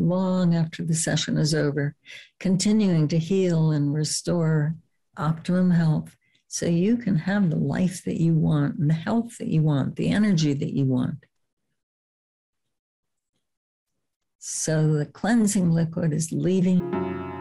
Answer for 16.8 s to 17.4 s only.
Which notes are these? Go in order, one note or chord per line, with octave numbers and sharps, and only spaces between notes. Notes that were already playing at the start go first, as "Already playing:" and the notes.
Already playing: C#3 F3
F#2